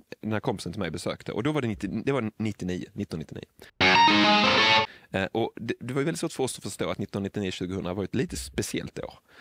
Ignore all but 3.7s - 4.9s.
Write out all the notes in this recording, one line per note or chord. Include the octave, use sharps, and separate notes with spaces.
F#2
A#5
G#3 D#4
G#3
A#3 C4
A4 C#5